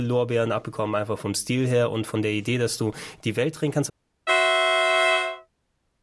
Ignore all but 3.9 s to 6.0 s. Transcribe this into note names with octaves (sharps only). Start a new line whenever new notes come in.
F#4 C5 E5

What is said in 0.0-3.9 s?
Lorbeeren abbekommen, einfach vom Stil her und von der Idee, dass du die Welt drehen kannst.